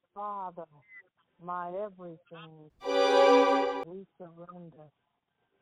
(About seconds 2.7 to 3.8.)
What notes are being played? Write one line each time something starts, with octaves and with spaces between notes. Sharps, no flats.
C#4 G4 G#4 B4 B5 D6